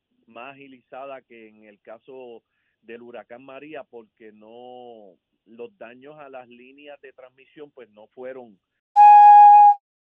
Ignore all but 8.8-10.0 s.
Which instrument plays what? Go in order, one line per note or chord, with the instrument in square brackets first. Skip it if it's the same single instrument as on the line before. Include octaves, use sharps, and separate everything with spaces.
[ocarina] G#5